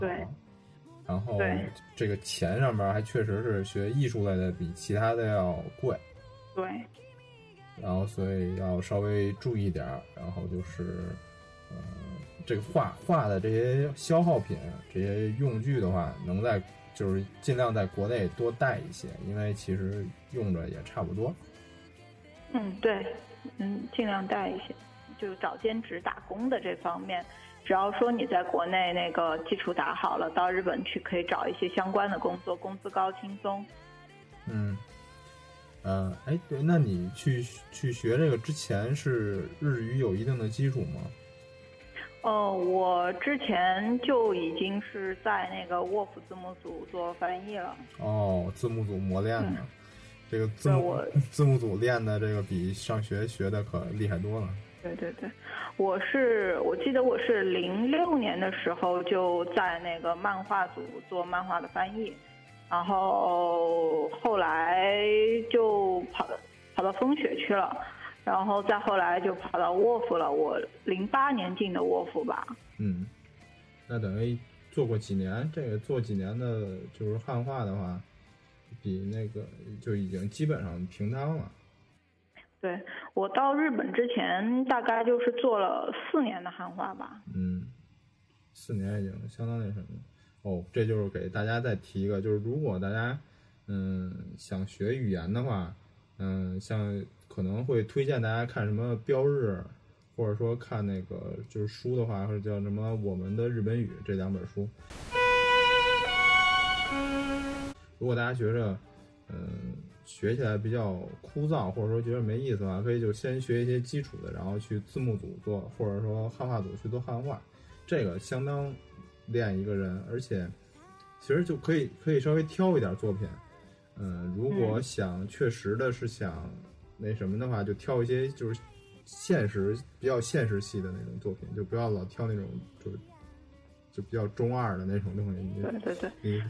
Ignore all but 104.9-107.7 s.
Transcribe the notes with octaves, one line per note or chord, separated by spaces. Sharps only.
B4
F#5 C#6
C#4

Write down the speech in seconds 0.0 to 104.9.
对。然后这个钱上面还确实是学艺术类的比其他的要贵。对。然后所以要稍微注意点儿。然后就是，嗯。这个画画的这些消耗品、这些用具的话，能在就是尽量在国内多带一些，因为其实用着也差不多。嗯，对，嗯，尽量带一些，就找兼职打工的这方面，只要说你在国内那个基础打好了，到日本去可以找一些相关的工作，工资高、轻松。嗯，呃，哎，对，那你去去学这个之前是日语有一定的基础吗？哦，我之前就已经是在那个 Wolf 字幕组做翻译了。哦，字幕组磨练的，这个字幕字幕组练的这个比上学学的可厉害多了。对对对，我是我记得我是零六年的时候就在那个漫画组做漫画的翻译，然后后来就跑跑到风雪去了。然后再后来就跑到沃夫了，我零八年进的沃夫吧。嗯，那等于做过几年，这个做几年的，就是汉化的话，比那个就已经基本上平摊了。对我到日本之前，大概就是做了四年的汉化吧。嗯，四年已经相当那什么。哦，这就是给大家再提一个，就是如果大家嗯想学语言的话，嗯像。可能会推荐大家看什么标日，或者说看那个就是书的话，或者叫什么《我们的日本语》这两本书。